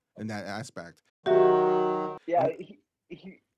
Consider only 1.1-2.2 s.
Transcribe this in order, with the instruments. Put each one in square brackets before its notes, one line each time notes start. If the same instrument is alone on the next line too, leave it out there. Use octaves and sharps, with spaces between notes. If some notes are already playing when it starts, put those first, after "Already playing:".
[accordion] D#3 F#3 [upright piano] F#4 [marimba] G4 E5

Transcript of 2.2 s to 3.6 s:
Yeah, he, he,